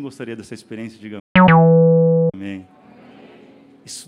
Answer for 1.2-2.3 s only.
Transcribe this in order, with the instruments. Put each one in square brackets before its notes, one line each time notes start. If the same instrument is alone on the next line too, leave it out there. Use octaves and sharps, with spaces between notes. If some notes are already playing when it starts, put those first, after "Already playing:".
[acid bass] F#3
E3